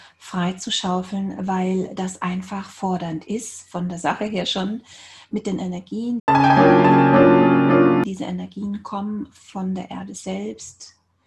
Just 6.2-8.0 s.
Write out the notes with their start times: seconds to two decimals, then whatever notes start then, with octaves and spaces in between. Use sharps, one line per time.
6.28 C#3 A5
6.35 G#5
6.44 G5
6.50 G#5
6.57 F#3 A#3 D4 F4
6.84 C#3 A5
7.13 F#3 A#3 D4 F4
7.41 C#3
7.69 F#3 A#3 D4 F4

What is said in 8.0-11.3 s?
Diese Energien kommen von der Erde selbst.